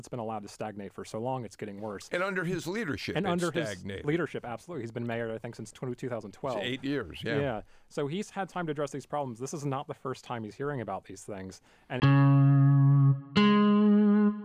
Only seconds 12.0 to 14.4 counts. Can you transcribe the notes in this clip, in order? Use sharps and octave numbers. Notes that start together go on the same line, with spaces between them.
C#3
G#3